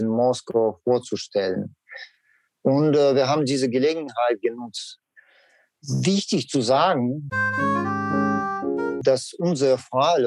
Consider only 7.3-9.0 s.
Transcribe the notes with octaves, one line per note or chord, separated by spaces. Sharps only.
G#2 C5
C5
D#3 G#3 C#4 C#5
F4
G#2 G4
D#3 G#3 C#4
G3
C#4 F4 G#4
A#4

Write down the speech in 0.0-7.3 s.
in Moskau vorzustellen. Und äh, wir haben diese Gelegenheit genutzt. Wichtig zu sagen,